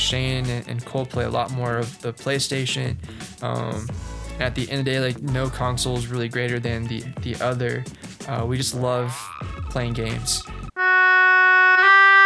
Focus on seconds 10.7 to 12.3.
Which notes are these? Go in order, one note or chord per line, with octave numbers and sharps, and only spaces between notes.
F#4
F#4
G4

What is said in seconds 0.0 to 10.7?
Shane and, and Cole play a lot more of the PlayStation. Um, and at the end of the day, like no console is really greater than the the other. Uh, we just love playing games,